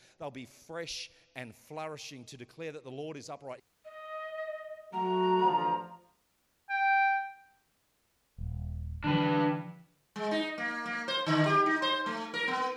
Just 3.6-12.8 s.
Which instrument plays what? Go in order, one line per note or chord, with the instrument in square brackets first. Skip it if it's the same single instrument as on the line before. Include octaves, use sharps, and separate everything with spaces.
[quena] D#5
[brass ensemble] F#3 A3 F#4 [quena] A#5
[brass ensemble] A1 D3 F3
[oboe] G5
[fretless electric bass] D#1
[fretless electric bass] D3 E3 F3 [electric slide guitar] D4 B4
[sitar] G#3
D#4
A#3
A#3
C5
D3
G4
D#4
C5
A3
A#4
B3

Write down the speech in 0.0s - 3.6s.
They'll be fresh and flourishing to declare that the Lord is upright.